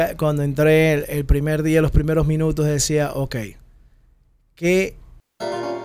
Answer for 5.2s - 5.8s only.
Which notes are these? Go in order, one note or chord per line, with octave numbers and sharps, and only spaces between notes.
A#2 G3 A#3 E5
F4
C#4